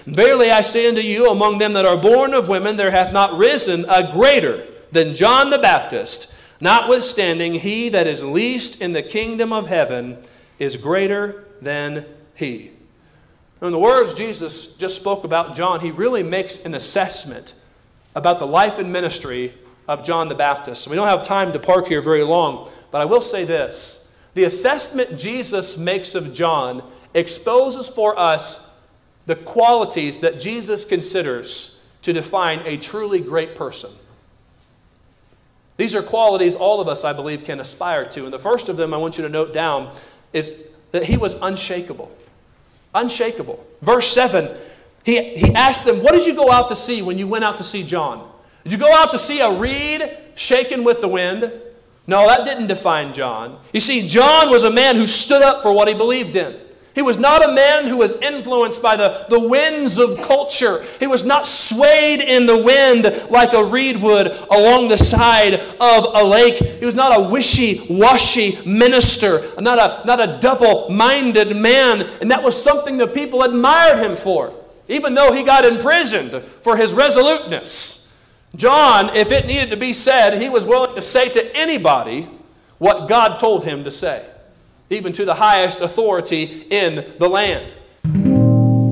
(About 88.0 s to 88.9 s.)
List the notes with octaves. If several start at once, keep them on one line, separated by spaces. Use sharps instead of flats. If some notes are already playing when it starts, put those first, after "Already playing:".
D#3
G3
C4
A#2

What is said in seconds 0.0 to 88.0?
And verily I say unto you, among them that are born of women, there hath not risen a greater than John the Baptist. Notwithstanding, he that is least in the kingdom of heaven is greater than he. In the words Jesus just spoke about John, he really makes an assessment about the life and ministry of John the Baptist. We don't have time to park here very long. But I will say this the assessment Jesus makes of John exposes for us the qualities that Jesus considers to define a truly great person. These are qualities all of us, I believe, can aspire to. And the first of them I want you to note down is that he was unshakable. Unshakable. Verse 7, he, he asked them, What did you go out to see when you went out to see John? Did you go out to see a reed shaken with the wind? No, that didn't define John. You see, John was a man who stood up for what he believed in. He was not a man who was influenced by the, the winds of culture. He was not swayed in the wind like a reed would along the side of a lake. He was not a wishy washy minister, not a, not a double minded man. And that was something that people admired him for, even though he got imprisoned for his resoluteness. John, if it needed to be said, he was willing to say to anybody what God told him to say, even to the highest authority in the land.